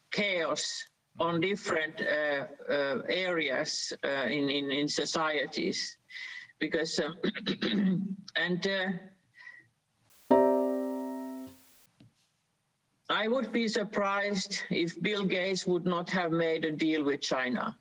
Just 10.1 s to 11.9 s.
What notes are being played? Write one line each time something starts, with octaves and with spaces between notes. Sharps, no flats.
C4 G4 C5 D5 E5 A#5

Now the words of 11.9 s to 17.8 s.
I would be surprised if Bill Gates would not have made a deal with China.